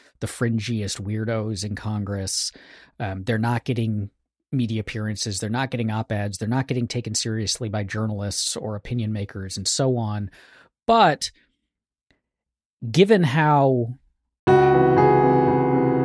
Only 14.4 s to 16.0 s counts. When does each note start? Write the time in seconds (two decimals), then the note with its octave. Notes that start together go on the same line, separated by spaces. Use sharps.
14.47 C#2 F#4
14.72 C3 E3
14.97 C#2 G#4
15.22 C3 E3
15.48 C#2
15.72 C3 E3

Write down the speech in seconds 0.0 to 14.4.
the fringiest weirdos in Congress. Um, they're not getting media appearances. They're not getting op eds. They're not getting taken seriously by journalists or opinion makers and so on. But given how